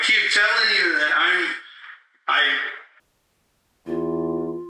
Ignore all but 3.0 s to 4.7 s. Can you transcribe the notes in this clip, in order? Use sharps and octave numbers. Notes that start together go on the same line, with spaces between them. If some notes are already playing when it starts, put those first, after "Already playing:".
E2 F4